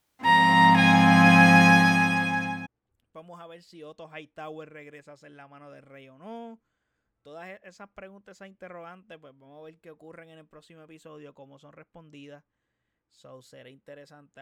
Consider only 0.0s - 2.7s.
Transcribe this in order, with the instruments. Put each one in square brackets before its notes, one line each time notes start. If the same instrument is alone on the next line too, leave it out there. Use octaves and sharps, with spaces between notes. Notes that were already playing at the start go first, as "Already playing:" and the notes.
[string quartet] G#2 F3 C4 A#5
G#5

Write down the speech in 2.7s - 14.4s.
Vamos a ver si Otto Hightower regresa a ser la mano del rey o no. Todas e-, esas preguntas, esas interrogantes, pues vamos a ver qué ocurren en el próximo episodio, cómo son respondidas. So, será interesante.